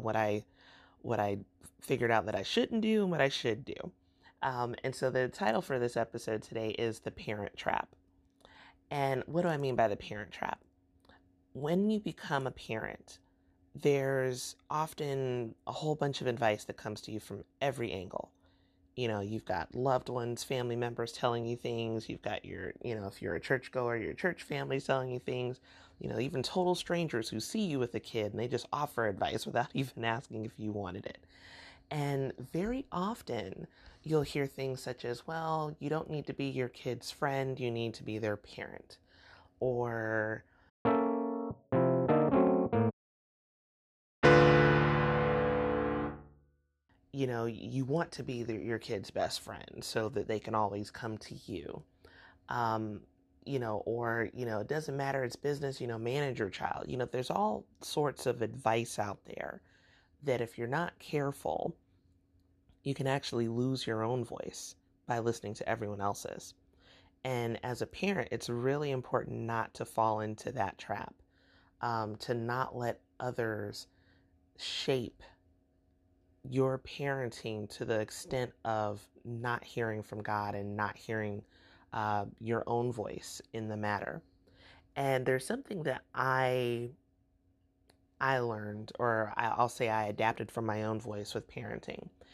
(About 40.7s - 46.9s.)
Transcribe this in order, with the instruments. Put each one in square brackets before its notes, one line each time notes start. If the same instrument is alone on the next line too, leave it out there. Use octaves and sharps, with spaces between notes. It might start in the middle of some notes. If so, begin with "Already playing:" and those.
[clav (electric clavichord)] A#3 C#4 A4 E5
C3 F3 E4
D3 A#3 D#4 A4
F#3 A3 C4 C#4
A2 A#3
[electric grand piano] A1 D2 D3 F4 B4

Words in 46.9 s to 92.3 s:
you know, you want to be the, your kid's best friend so that they can always come to you. Um, you know, or, you know, it doesn't matter, it's business, you know, manage your child. You know, there's all sorts of advice out there that if you're not careful, you can actually lose your own voice by listening to everyone else's. And as a parent, it's really important not to fall into that trap, um, to not let others shape your parenting to the extent of not hearing from God and not hearing uh, your own voice in the matter. And there's something that I I learned, or I'll say I adapted from my own voice with parenting,